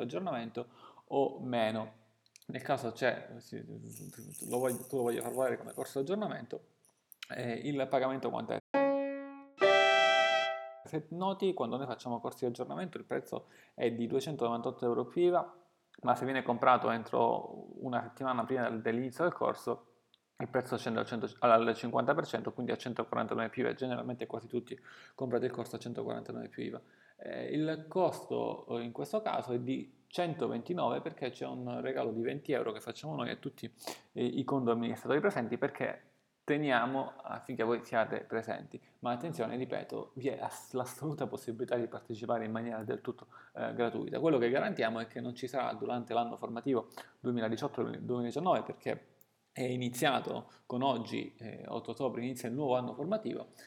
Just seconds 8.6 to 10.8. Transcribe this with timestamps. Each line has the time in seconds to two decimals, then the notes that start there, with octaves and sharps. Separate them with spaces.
8.74 C#4
9.61 G4 D5 E5 G5